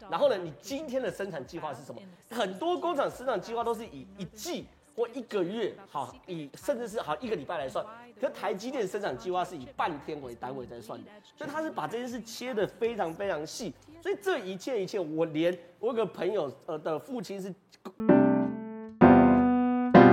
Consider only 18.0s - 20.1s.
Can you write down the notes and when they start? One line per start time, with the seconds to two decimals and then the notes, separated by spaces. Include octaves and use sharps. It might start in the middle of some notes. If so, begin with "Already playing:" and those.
Already playing: A3
18.09 C3 G3 D4
19.01 E2 C3 G3 B3 C4 F4
19.94 B2 G3 B3 C4 F4